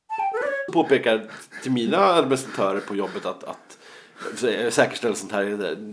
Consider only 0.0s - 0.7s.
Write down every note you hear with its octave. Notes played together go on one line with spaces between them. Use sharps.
A5
G5
A4
B4
D5
C#5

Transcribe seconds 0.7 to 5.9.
påpekar till mina administratörer på jobbet att, att Så- Säkerställa sånt här.